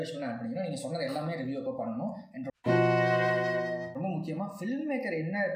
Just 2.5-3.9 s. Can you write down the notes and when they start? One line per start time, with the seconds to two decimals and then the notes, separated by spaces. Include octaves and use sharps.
2.66 B2 F3 F#4 C5 D#5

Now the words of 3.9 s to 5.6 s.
ரொம்ப முக்கியமாக ஃபில்ம் மேக்கர் என்ன